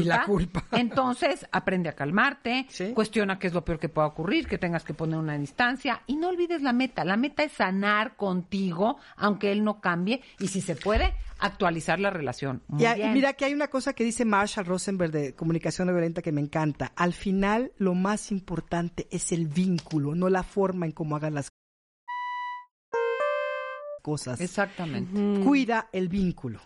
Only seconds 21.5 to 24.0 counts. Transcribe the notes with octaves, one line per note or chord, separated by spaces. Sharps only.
B5
A#4 C5
D5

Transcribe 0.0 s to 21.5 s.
Y la culpa. Entonces, aprende a calmarte, Sí. cuestiona qué es lo peor que pueda ocurrir, que tengas que poner una distancia y no olvides la meta. La meta es sanar contigo, aunque él no cambie, y si se puede, actualizar la relación. Muy Y, a- y bien. mira que hay una cosa que dice Marshall Rosenberg de comunicación no violenta que me encanta. Al final, lo más importante es el vínculo, no la forma en cómo hagan las